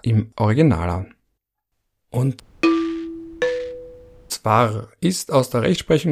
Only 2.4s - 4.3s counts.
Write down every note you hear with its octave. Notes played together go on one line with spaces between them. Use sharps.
E4
B4